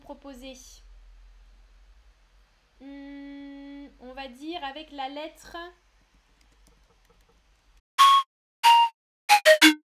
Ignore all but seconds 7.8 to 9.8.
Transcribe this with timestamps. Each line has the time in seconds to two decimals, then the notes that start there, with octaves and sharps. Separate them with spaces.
7.99 C#6
8.64 A#5
9.30 G#5
9.46 D#5
9.62 D#4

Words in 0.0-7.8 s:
proposer? Hmm, On va dire avec la lettre